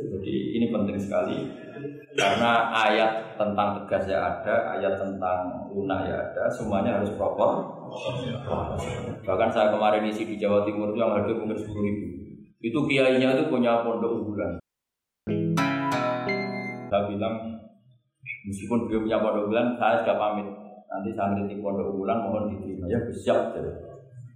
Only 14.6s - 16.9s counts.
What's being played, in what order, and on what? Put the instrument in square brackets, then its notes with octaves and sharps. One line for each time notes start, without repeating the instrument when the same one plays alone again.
[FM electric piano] G#2 E3 G#3
[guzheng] C#3 E3 G5 [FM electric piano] B5 E6
[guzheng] B2 G#3 E4
[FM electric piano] G3 C7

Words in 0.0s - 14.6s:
Jadi ini penting sekali karena ayat tentang tegas ya ada, ayat tentang lunak ya ada, semuanya harus proper. Bahkan saya kemarin isi di Jawa Timur itu yang hadir mungkin sepuluh ribu. Itu kiainya itu punya pondok unggulan.